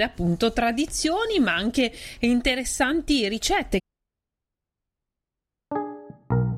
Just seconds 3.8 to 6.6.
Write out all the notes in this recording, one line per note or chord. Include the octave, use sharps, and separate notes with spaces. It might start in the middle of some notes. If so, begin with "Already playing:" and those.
D4 G#4
B1 A#4